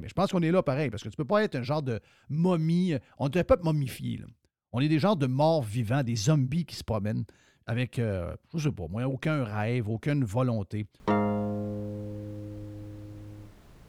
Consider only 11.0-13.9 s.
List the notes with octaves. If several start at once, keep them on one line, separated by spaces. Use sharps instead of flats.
G#2 F5